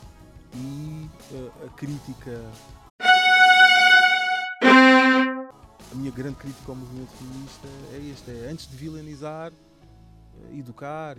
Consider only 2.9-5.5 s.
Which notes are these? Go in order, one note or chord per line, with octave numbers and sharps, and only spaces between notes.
F#5
C4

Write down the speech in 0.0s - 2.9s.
e uh, a crítica,